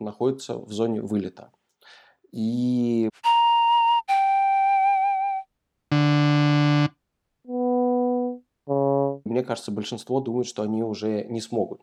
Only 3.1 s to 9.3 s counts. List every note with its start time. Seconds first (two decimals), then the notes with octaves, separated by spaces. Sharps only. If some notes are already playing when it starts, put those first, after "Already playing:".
3.24 A#5
4.08 G5
5.92 D3
7.47 B3
8.69 C#3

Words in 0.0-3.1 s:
находятся в зоне вылета. И